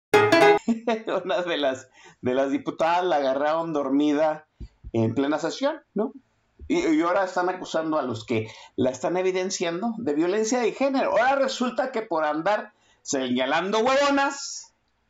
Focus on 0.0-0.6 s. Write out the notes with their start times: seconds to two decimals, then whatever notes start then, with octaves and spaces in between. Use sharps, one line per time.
0.14 A2 G#4
0.32 E4
0.41 E3 G#4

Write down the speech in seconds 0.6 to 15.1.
una de las, de las diputadas la agarraron dormida en plena sesión, ¿no? Y, ahora están acusando a los que la están evidenciando de violencia de género. Ahora resulta que por andar señalando huevonas,